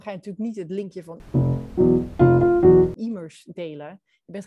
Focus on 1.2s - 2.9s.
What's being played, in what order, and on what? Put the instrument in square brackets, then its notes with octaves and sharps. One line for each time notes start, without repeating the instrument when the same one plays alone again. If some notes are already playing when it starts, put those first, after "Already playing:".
[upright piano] F1
E2 B2 F#3
F1 F4
F4
E2 B2 F#3 F#4